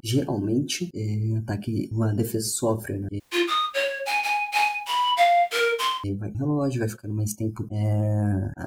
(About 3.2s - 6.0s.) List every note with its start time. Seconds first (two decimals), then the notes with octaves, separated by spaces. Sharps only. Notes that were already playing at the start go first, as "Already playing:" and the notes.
3.32 F4
3.47 D#6
3.74 C#5
4.06 G#5
4.23 G#5
4.53 G#5
4.87 B5
5.17 F5
5.53 A#4
5.79 C6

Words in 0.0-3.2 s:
geralmente é, ataque, uma defesa sofre, né?